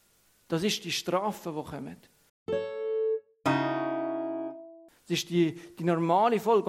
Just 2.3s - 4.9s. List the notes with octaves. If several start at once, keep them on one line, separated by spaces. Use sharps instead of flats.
A4 C#5
C#3 D#4 E4 F#4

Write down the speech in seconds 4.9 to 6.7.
Das ist die, die normale Folge.